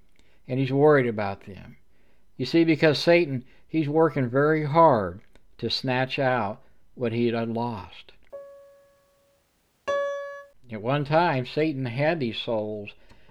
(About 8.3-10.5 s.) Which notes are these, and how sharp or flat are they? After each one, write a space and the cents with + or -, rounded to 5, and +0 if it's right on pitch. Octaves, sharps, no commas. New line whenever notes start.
C#5 +15
C#5 +30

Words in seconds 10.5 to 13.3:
At one time, Satan had these souls,